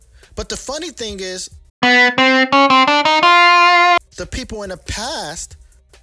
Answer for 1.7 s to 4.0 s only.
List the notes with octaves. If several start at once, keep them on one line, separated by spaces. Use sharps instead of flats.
B3
C4
C#4
C4
D4
D#4
F4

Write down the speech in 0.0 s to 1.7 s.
But the funny thing is,